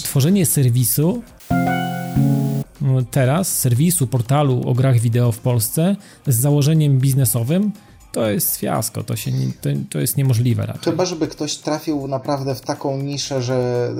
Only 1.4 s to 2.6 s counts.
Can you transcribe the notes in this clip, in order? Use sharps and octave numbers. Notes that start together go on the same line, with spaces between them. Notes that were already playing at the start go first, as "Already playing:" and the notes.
C3 F3 C4 F5
F#5
C#3 A3 C#4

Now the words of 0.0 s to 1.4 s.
tworzenie serwisu